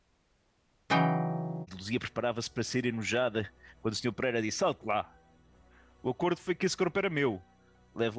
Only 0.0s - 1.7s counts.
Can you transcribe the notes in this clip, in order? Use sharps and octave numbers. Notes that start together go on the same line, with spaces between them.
C#3 E3 F#3 D#4 G5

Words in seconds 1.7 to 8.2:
Luzia preparava-se para ser enojada quando o Sr. Pereira disse: Salte lá. O acordo foi que esse corpo era meu. Levo